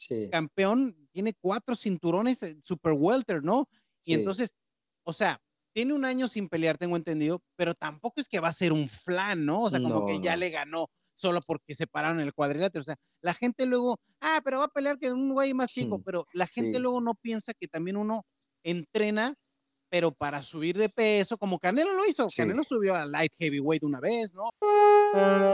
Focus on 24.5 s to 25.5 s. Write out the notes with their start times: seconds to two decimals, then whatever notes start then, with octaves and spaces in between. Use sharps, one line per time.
24.62 G#4
25.14 G3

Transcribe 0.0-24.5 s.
campeón, tiene cuatro cinturones, eh, super welter, ¿no? Y entonces, o sea, tiene un año sin pelear, tengo entendido, pero tampoco es que va a ser un flan, ¿no? O sea, como que ya le ganó solo porque se pararon el cuadrilátero. O sea, la gente luego, ah, pero va a pelear que un güey más chico, hmm, pero la gente luego no piensa que también uno entrena, pero para subir de peso, como Canelo lo hizo. Canelo subió a light heavyweight una vez, ¿no?